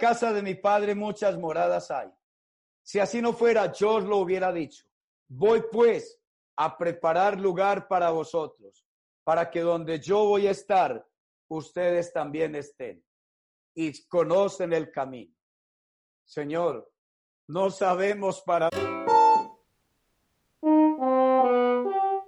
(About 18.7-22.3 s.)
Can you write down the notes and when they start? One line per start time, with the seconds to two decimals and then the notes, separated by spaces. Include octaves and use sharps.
18.72 C#4 E4 G4
19.07 A#4 A5
20.64 D#4
20.99 C4
21.41 B3
21.85 G4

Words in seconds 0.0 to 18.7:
casa de mi padre muchas moradas hay. Si así no fuera, yo lo hubiera dicho. Voy pues a preparar lugar para vosotros, para que donde yo voy a estar, ustedes también estén y conocen el camino. Señor, no sabemos para